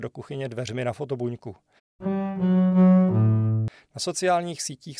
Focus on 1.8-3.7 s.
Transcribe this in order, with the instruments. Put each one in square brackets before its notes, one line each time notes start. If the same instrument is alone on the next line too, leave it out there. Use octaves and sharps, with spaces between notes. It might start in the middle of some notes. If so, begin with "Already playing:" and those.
[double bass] G3
F#3
F#3
A2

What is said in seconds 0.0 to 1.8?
do kuchyně dveřmi na fotobuňku.